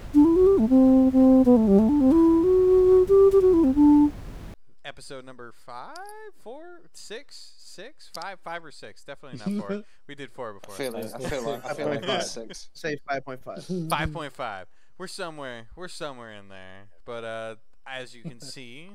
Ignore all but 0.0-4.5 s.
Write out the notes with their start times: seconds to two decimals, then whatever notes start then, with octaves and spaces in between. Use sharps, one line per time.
0.15 D4
0.25 E4
0.36 F#4
0.47 G4
0.58 A3
0.69 C4
1.12 C4
1.45 B3
1.57 A3
1.67 G3
1.79 A3
1.89 D4
2.01 C4
2.12 E4
2.44 F#4
3.09 G4
3.32 G4
3.42 F#4
3.53 E4
3.64 C4
3.75 D4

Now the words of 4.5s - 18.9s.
episode number five, four, six, six, five, five or six. Definitely not four. We did four I before. feel like I feel like I feel like Five. six. Say 5.5. Five point five. We're somewhere. We're somewhere in there. But uh, as you can see,